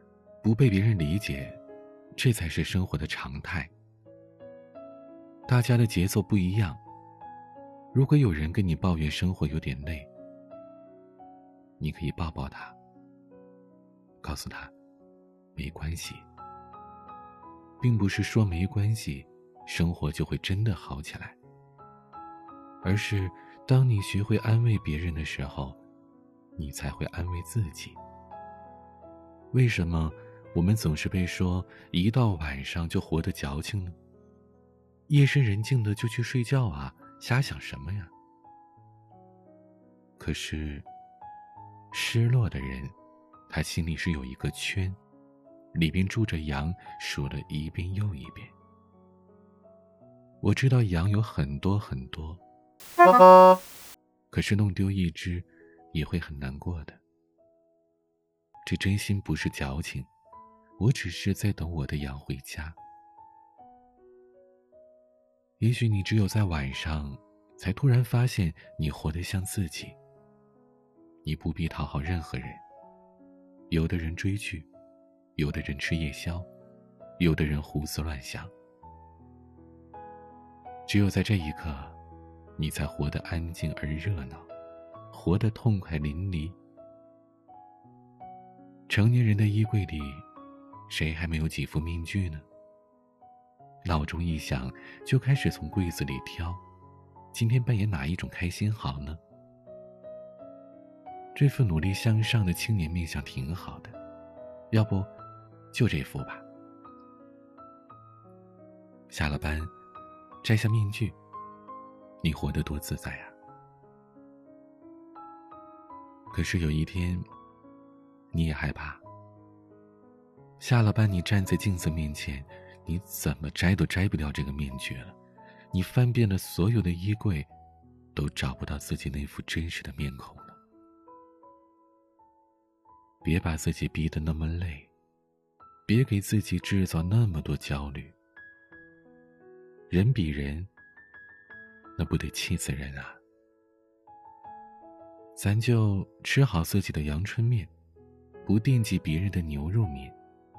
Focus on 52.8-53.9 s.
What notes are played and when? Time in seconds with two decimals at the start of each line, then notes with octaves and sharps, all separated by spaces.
52.99 F4
53.06 F#3
53.12 B3
53.19 F#3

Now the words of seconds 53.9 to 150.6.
可是弄丢一只，也会很难过的。这真心不是矫情，我只是在等我的羊回家。也许你只有在晚上，才突然发现你活得像自己。你不必讨好任何人。有的人追剧，有的人吃夜宵，有的人胡思乱想。只有在这一刻。你才活得安静而热闹，活得痛快淋漓。成年人的衣柜里，谁还没有几副面具呢？闹钟一响，就开始从柜子里挑，今天扮演哪一种开心好呢？这副努力向上的青年面相挺好的，要不就这副吧。下了班，摘下面具。你活得多自在啊！可是有一天，你也害怕。下了班，你站在镜子面前，你怎么摘都摘不掉这个面具了。你翻遍了所有的衣柜，都找不到自己那副真实的面孔了。别把自己逼得那么累，别给自己制造那么多焦虑。人比人。那不得气死人啊！咱就吃好自己的阳春面，不惦记别人的牛肉面。